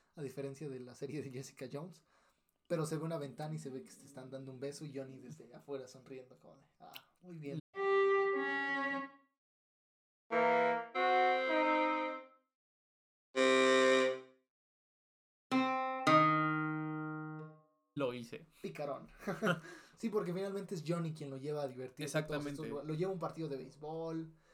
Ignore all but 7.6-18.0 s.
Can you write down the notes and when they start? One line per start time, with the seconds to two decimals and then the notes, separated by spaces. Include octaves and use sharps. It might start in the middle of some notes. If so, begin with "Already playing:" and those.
7.76 G4
8.35 C#4
10.31 E3 A#3
10.95 C4 F#4
11.49 D#4
13.36 C3
15.51 C4
16.07 D#3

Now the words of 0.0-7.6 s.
a diferencia de la serie de Jessica Jones. Pero se ve una ventana y se ve que se están dando un beso y Johnny desde afuera sonriendo como de, ah, muy bien.